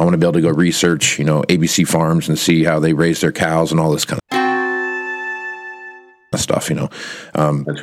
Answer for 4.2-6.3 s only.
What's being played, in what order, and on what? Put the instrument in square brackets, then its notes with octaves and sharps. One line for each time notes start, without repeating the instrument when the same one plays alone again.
[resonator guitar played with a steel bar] C4 F#4 G5 [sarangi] A5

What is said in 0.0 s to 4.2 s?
want to be able to go research, you know, ABC Farms and see how they raise their cows and all this kind